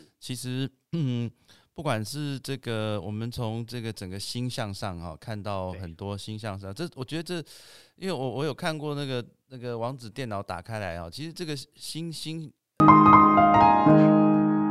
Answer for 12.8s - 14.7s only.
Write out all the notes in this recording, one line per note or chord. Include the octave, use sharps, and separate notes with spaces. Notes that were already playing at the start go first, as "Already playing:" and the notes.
Already playing: D#3 G#3 D#6
C6
D#6
C6
F5
A#5
G#5
D#3 G#3